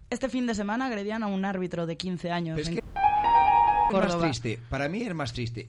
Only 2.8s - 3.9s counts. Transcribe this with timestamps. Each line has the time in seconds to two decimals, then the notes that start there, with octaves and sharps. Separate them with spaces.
2.96 G5
3.03 G#5
3.24 A#5
3.35 G5
3.47 G#5
3.67 G#5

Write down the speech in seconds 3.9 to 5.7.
es Córdoba. más triste. Para mí es más triste.